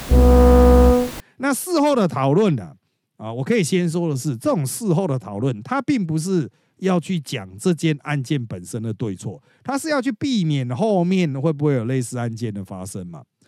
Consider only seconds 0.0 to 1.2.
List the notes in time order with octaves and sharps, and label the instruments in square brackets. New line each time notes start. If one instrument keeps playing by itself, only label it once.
[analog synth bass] C2 [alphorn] B3